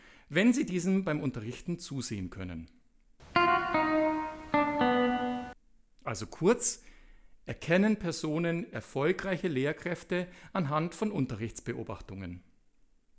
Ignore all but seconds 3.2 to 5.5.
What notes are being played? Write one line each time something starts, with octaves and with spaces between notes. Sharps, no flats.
F4
F#4
D#4
D4
B3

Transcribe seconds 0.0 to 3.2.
wenn sie diesem beim Unterrichten zusehen können.